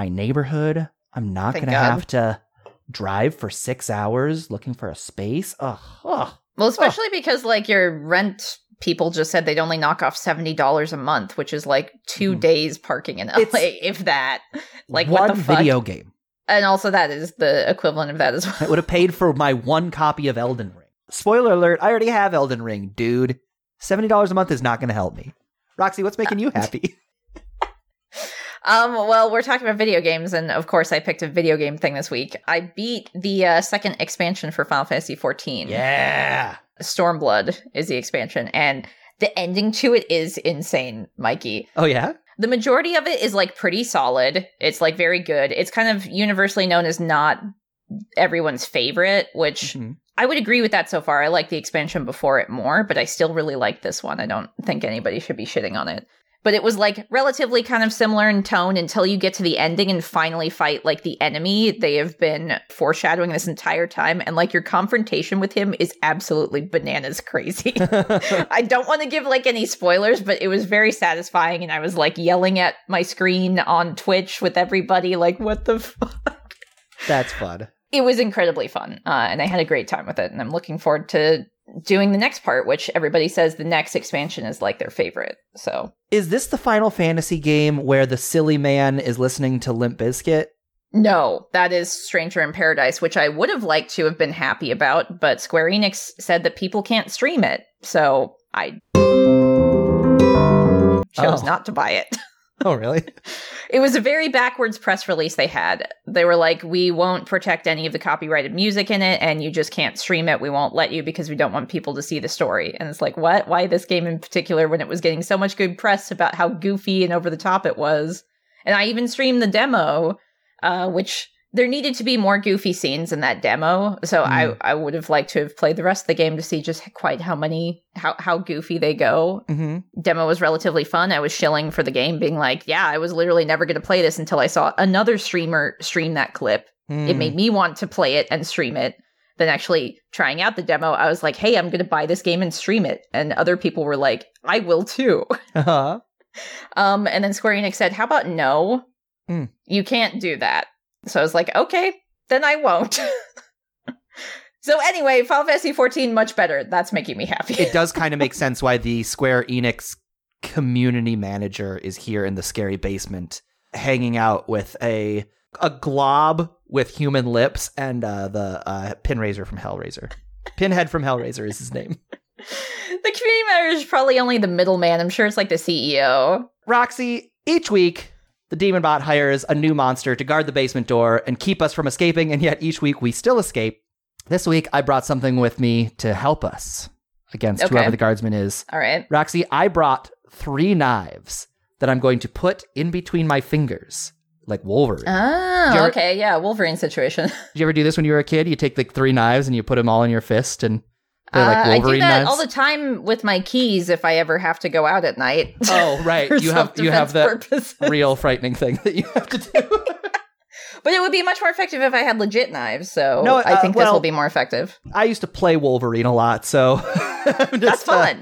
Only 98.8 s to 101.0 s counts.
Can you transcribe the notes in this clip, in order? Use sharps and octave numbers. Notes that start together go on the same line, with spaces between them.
G3 C5
C4
C3
C4
E2
G3
E2
C4
G3 B4
G1
G3
F#2
G3